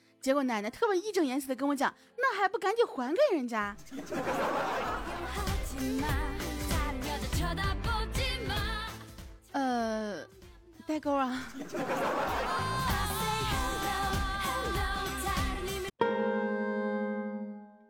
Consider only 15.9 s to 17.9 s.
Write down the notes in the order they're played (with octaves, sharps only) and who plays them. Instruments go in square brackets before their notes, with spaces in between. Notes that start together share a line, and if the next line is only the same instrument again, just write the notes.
[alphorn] G#3 [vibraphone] A3 G#5 [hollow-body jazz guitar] A#4 [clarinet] C5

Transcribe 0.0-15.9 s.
结果奶奶特别义正言辞的跟我讲：“那还不赶紧还给人家？”呃，代沟啊！